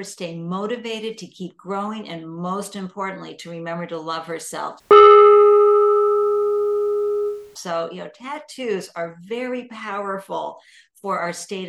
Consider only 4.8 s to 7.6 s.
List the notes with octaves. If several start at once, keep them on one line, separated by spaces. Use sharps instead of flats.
G#4 D#6 E6